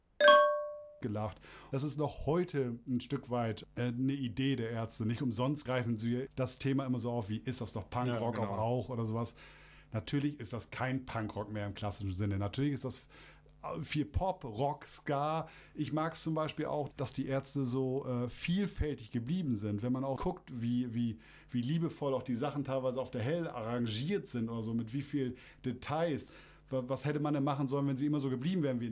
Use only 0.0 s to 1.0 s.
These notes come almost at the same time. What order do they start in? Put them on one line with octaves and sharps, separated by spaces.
D5 G6 C#6